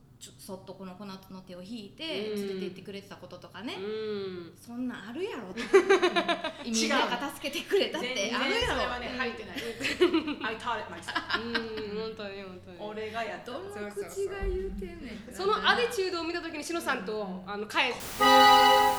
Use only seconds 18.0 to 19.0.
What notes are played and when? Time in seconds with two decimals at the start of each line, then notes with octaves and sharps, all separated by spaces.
18.20 C4 G#4 B5 F#6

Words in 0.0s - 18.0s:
ちょそっとこの小夏の手を引いてうん。連れて行ってくれてたこととかね、うん。そんなんあるやろってみんなが助けてくれたって全然あるやろ。それはね入ってない。I taught it myself うん本当に本当に。俺がやった。どの口が言うてんねん。そのアティチュードを見た時にしのさんとあの帰って。